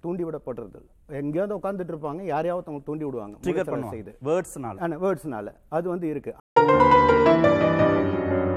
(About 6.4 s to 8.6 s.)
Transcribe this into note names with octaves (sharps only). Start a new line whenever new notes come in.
D3 A#4 A#5
C5 C6
D#2
B4 B5
D#2 B4 B5
D#2 A#4 A#5
E3 E4 E5
G2 D5
E3 D#5
G2 D#5
F#2
F#2
F#2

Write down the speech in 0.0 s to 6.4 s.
தூண்டிவிடப்படுறது. எங்கேயாவது உட்கார்ந்துட்டு இருப்பாங்க யாரையாவது அவங்க தூண்டி விடுவாங்க. ட்ரிகர் செய்து. வேர்ட்ஸ்னால ஆனா வேர்ட்ஸ்னால அது வந்து இருக்கு.